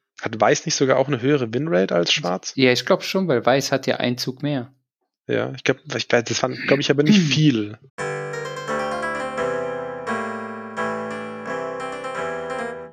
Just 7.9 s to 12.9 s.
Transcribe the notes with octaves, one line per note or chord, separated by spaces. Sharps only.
G2 D3 G3 A5
A#4
C5
C5
D2 D3 G3 A4
G4
F4
E4
D4
C4
E2 C3 E3 G3
A2 G3 A#3
A2 E3 G3
D4
C2 C3 E3
C4
D4
C4
E2 E3 G3
C4
A#3